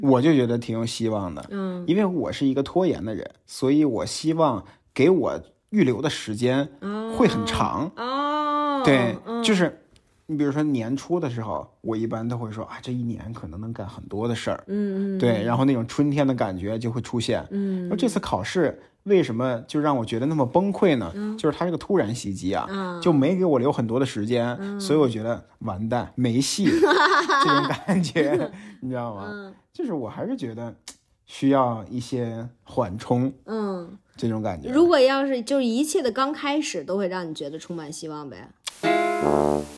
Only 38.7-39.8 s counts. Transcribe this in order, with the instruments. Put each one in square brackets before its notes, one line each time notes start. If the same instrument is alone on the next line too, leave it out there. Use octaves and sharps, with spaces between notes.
[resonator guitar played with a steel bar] G#3 E4 F4
[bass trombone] D2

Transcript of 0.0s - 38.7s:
我就觉得挺有希望的，嗯。因为我是一个拖延的人，所以我希望给我预留的时间会很长。哦，对，嗯。就是你比如说年初的时候，我一般都会说啊，这一年可能能干很多的事儿。嗯嗯对，然后那种春天的感觉就会出现。嗯这次考试为什么就让我觉得那么崩溃呢？就是它这个突然袭击啊，嗯就没给我留很多的时间，所以我觉得完蛋，没戏 这种感觉，你知道吗？嗯就是我还是觉得需要一些缓冲嗯，这种感觉。如果要是就是一切的刚开始都会让你觉得充满希望呗。